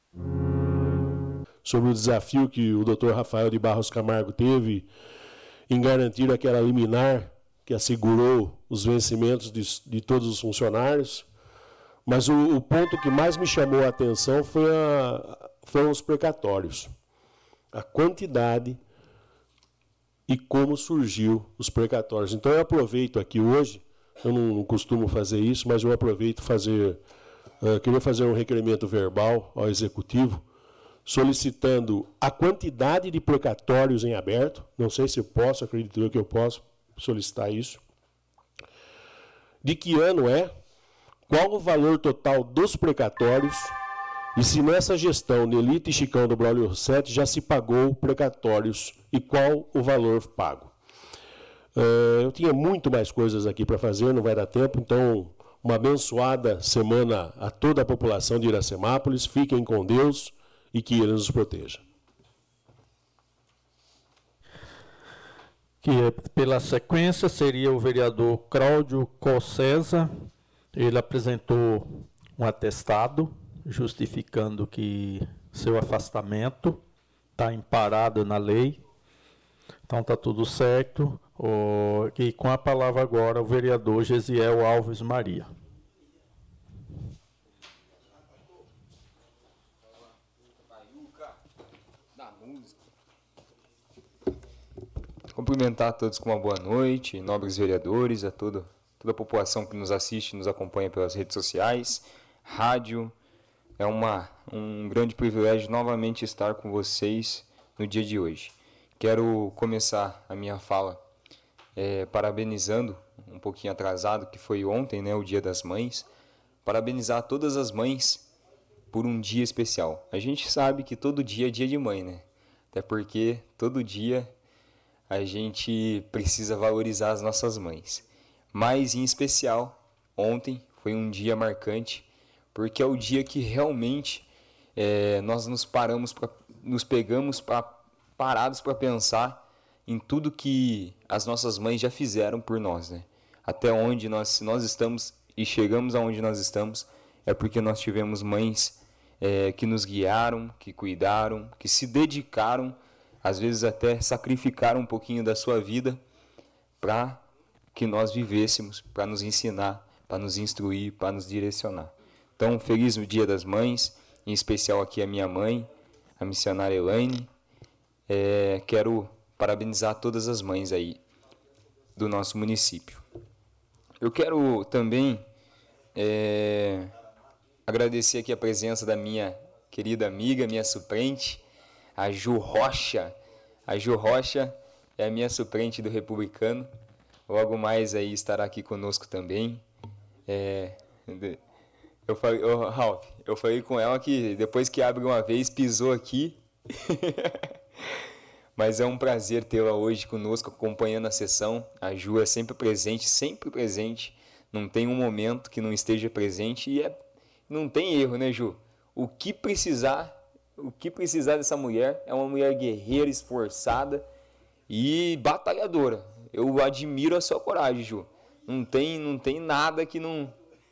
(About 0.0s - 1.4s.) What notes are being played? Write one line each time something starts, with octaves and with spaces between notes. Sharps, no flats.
F2 C#3